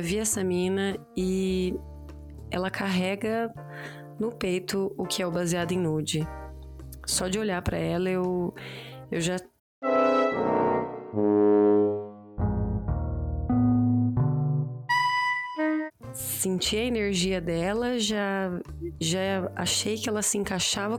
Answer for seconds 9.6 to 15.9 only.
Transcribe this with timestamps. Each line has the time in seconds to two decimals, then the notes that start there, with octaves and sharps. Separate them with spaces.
9.84 C4 D4 G#4 A4 B4 E5
10.32 B1 F#2 D3 D#3 A3 A#3
11.15 G#2
12.38 A1 F2 G#2
12.88 A#1 D#2
13.49 A2 B3
14.17 B2 D3
14.90 B5
15.58 D#4